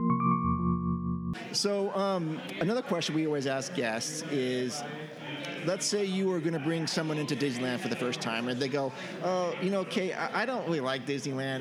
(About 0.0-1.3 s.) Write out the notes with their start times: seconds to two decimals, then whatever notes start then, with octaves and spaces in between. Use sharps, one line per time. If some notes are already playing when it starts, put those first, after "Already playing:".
Already playing: F3 A#3 C6
0.10 C3 C#6
0.20 D6
0.26 F3
0.31 C#6
0.44 E2
0.59 F3